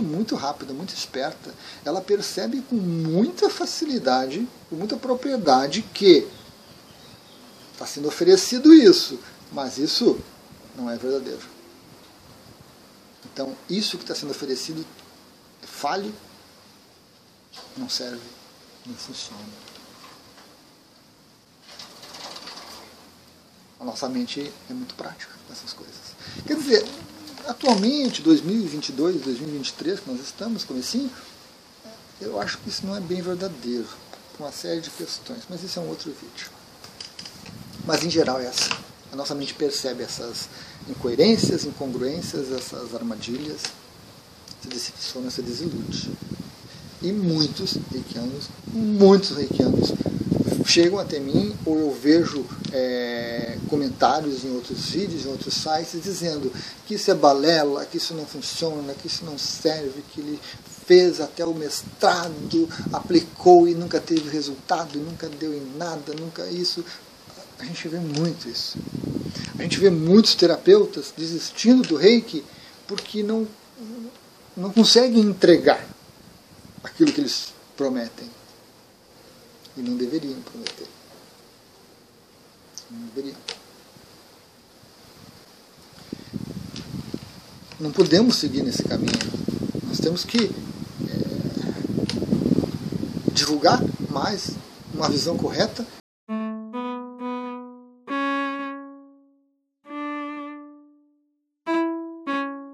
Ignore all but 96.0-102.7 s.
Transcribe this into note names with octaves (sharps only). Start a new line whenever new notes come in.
A3
B3
B3
C#4
D4
E4
C#4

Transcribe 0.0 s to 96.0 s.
muito rápida, muito esperta. Ela percebe com muita facilidade, com muita propriedade que Está sendo oferecido isso, mas isso não é verdadeiro. Então, isso que está sendo oferecido é falho, não serve, não funciona. A nossa mente é muito prática nessas coisas. Quer dizer, atualmente, 2022, 2023, que nós estamos, comecinho, eu acho que isso não é bem verdadeiro, por uma série de questões, mas isso é um outro vídeo. Mas em geral é assim. A nossa mente percebe essas incoerências, incongruências, essas armadilhas, se decepciona, se desilude. E muitos reikianos, muitos reikianos chegam até mim ou eu vejo é, comentários em outros vídeos, em outros sites, dizendo que isso é balela, que isso não funciona, que isso não serve, que ele fez até o mestrado, aplicou e nunca teve resultado, nunca deu em nada, nunca isso. A gente vê muito isso. A gente vê muitos terapeutas desistindo do reiki porque não, não conseguem entregar aquilo que eles prometem. E não deveriam prometer. Não deveriam. Não podemos seguir nesse caminho. Nós temos que é, divulgar mais uma visão correta,